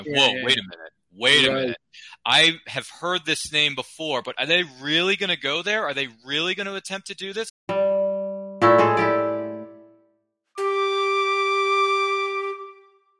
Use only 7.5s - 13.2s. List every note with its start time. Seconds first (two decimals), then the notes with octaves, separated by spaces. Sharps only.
7.69 G3
8.62 A#2 A3 E4
8.78 A2 G#3 G#4 A4
8.97 E4 G4 D5
10.58 G4 D6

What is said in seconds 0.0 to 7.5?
I'm Yeah, whoa, yeah, wait yeah. a minute. Wait a minute. I have heard this name before, but are they really going to go there? Are they really going to attempt to do this?